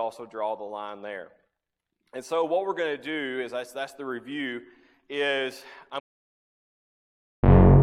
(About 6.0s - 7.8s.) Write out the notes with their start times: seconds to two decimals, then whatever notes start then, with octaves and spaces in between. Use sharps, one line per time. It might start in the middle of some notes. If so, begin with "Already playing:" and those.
7.43 F#1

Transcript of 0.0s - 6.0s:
also draw the line there. And so what we're going to do is that's, the review is I'm